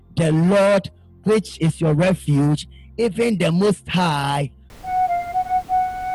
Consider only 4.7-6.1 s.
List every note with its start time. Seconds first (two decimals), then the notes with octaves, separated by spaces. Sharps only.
4.84 F#5
5.09 F5
5.33 F#5
5.45 F#5
5.70 F#5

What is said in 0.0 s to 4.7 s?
the Lord, which is your refuge, even the Most High,